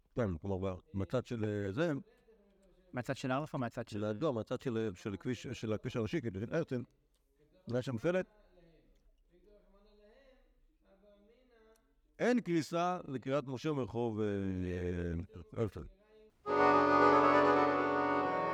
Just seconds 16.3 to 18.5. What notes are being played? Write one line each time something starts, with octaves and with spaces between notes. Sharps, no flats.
F#2 C#3 F#3 B3 D4 G#4
F#4
G#4
G#4
G#4 B4
A4 C#5
C#5 E5
B4 D5
G#4 B4
F#4 A4
G#4
F#4
E2 B2 F#3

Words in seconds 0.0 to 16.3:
כן, כלומר, בצד של אה, זה, מהצד של הרב או מהצד של... לא, מהצד של של הכביש של הכביש הראשי, כאילו של הרצל, היה שם שלט. אין כניסה לקריית משה מרחוב אה, אה, הרצל.